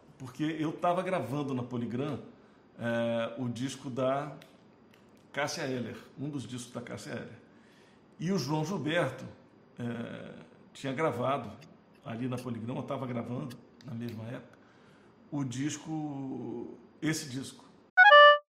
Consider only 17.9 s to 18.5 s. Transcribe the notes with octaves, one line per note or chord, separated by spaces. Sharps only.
F#5
G#5
D5